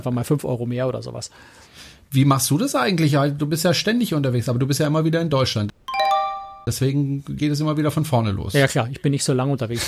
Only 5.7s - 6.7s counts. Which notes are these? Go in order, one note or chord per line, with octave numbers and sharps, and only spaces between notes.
C6
G5
D#5
G5
D6